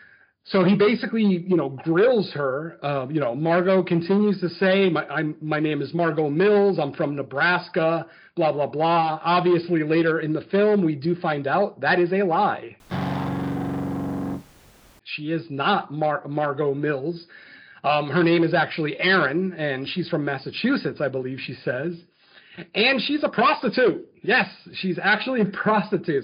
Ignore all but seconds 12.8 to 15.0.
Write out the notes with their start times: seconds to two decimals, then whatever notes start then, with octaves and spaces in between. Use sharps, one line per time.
12.91 C#2 F#2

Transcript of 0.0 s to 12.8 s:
So he basically, you know, grills her. Uh, you know, Margot continues to say, my, I'm, my name is Margot Mills. I'm from Nebraska, blah, blah, blah. Obviously, later in the film, we do find out that is a lie.